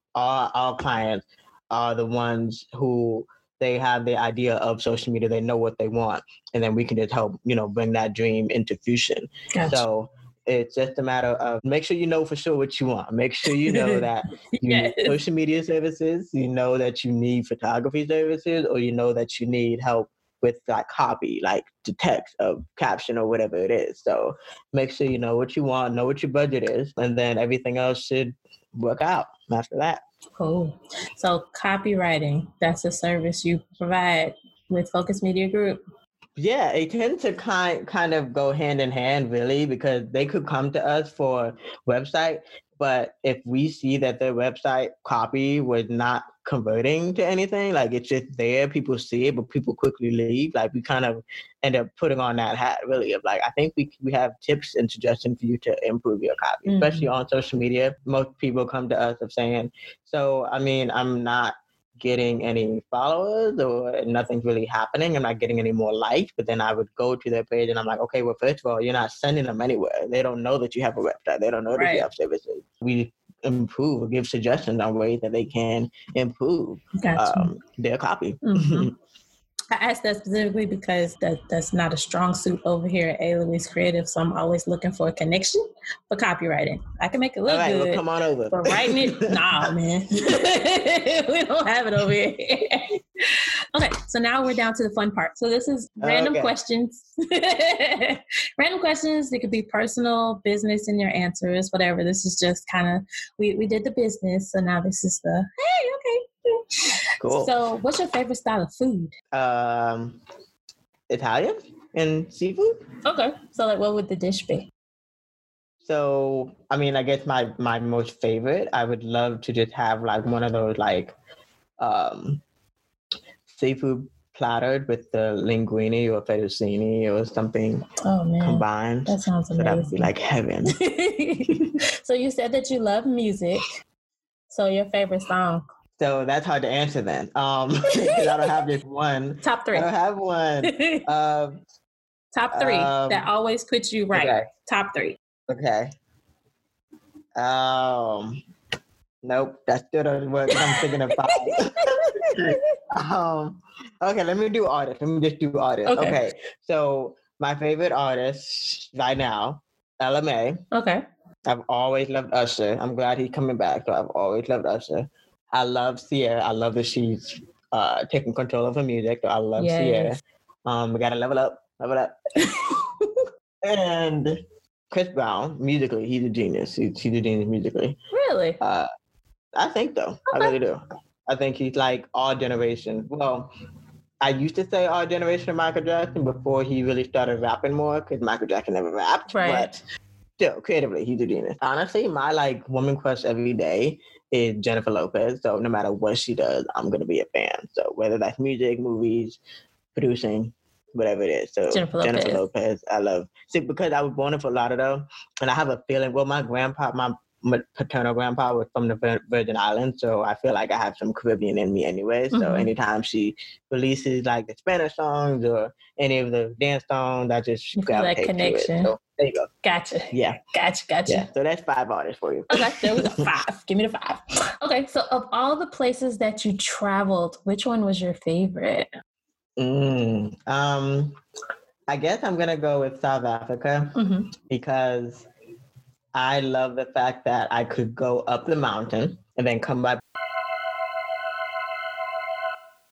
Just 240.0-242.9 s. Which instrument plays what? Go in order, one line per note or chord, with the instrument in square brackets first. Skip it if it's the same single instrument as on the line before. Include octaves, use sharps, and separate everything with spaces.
[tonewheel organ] E5 F#5 C6